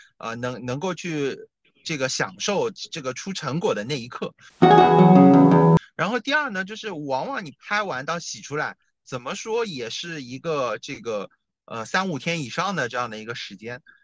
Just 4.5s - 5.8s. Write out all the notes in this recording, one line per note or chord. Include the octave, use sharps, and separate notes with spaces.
E2 F#4
G#4
E2 F#4
F#3
C#3
E2
E2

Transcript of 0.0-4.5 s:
呃能能够去这个享受这个出成果的那一刻。